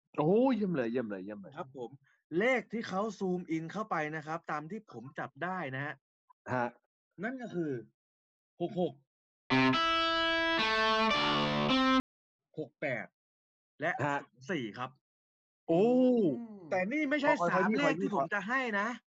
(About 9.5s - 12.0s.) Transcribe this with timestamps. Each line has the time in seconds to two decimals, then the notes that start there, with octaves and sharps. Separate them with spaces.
9.51 C3
9.74 E4
10.59 A3
11.11 D2 D5
11.70 C4